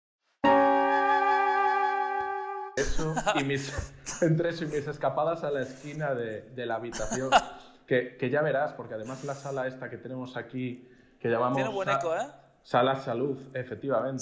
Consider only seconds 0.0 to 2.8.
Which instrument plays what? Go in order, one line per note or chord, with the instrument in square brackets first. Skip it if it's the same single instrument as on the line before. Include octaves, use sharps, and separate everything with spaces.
[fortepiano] C#4 A#5 [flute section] G4 G#5